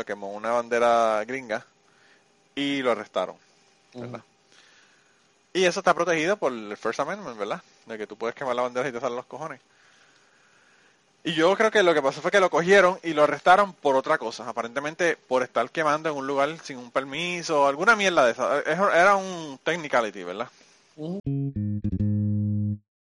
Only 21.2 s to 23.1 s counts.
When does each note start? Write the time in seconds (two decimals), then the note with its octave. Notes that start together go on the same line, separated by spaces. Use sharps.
21.26 C#3
21.56 G#2
21.84 G#2
21.92 F#2
22.00 G#2